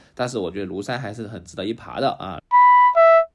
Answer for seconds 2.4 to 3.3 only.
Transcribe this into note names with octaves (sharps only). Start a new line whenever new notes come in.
B5
E5